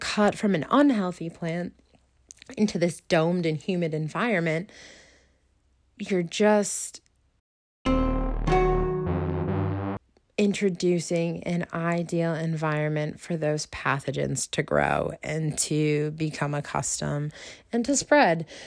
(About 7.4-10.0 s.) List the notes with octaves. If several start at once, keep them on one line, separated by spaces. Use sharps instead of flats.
D#1 C4
D#3 F#3 F#4
F2
G2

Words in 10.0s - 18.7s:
introducing an ideal environment for those pathogens to grow and to become accustomed and to spread.